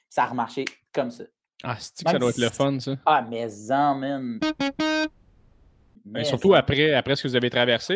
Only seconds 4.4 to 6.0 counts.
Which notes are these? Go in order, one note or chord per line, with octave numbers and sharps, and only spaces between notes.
D#4
C#4
D#4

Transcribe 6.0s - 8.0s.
Ben, mais surtout après, après ce que vous avez traversé.